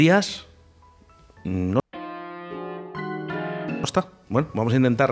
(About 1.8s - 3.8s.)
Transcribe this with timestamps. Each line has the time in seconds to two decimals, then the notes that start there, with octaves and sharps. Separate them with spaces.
1.94 F3 D#4 F4
2.51 D4 F#4 G#4
2.95 D#3 G3 F#4 C6 F#6 B6
3.30 F3 D#4 F4 G#4 B5 F6 A6
3.68 E3 A#3 C#4 E7